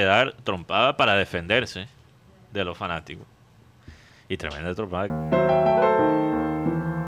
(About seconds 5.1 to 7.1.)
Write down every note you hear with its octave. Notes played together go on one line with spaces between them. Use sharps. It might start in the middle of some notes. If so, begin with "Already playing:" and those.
Already playing: D#2
F#3 C5 E5
E5 G5
A3 E5 G5
B4
A4 C5
D#3
D#2
E3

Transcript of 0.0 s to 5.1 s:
dar trompada para defenderse de los fanáticos. Y tremenda trompada